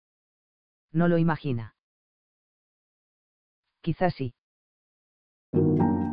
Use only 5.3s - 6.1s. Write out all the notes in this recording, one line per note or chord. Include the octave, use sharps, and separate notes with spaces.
G1 A2 D#3 B3 F#4 A#4
F#2 A#3 D4 G5 G#5 A#5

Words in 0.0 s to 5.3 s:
No lo imagina quizás sí.